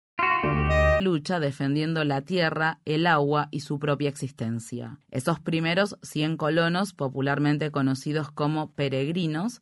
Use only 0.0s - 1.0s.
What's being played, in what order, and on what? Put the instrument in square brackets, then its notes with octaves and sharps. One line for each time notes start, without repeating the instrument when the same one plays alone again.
[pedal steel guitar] F4 F#4
[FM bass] D2 [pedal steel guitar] G4
[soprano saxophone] D#5